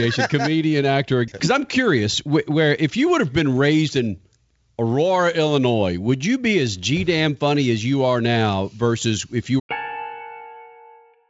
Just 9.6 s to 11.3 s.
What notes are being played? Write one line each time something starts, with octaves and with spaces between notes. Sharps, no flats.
A#4 F#5 G#5 A5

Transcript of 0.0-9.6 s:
Nation, comedian, actor. Because I'm curious, wh- where if you would have been raised in Aurora, Illinois, would you be as g damn funny as you are now versus if you